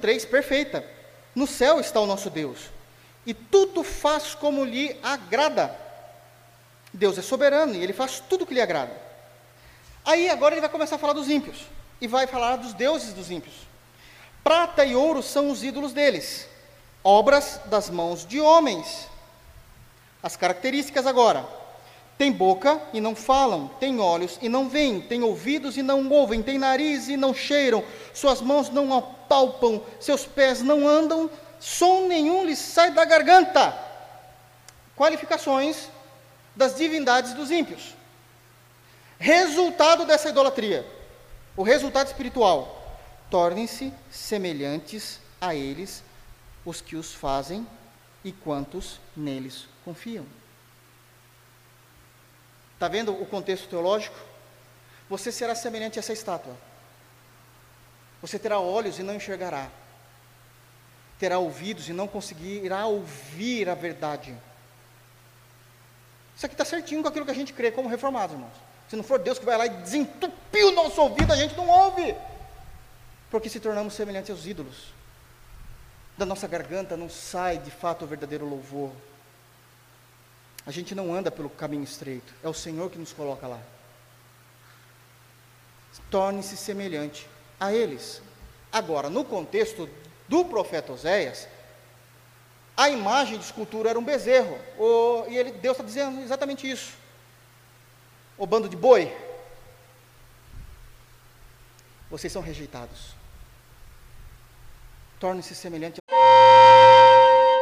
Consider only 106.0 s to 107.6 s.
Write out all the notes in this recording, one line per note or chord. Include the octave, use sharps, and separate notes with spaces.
C5 A#5